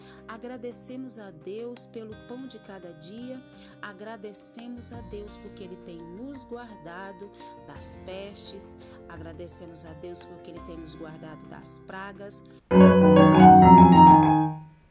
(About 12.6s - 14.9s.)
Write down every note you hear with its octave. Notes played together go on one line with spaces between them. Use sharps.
F#2 B4
C#5
F#2 B4
D#3 B4
D#3 C#5
F#2 G#5
F#5
F#2
F2 A#5
F2 G#5
D#3 A#5
D#3 G#5
G#5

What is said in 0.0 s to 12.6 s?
agradecemos a Deus pelo pão de cada dia, agradecemos a Deus porque Ele tem nos guardado das pestes, agradecemos a Deus porque Ele tem nos guardado das pragas,